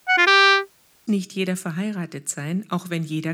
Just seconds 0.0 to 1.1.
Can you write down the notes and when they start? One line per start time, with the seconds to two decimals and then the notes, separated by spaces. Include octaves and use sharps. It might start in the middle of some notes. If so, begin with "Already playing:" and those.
0.08 F#5
0.18 F4
0.27 G4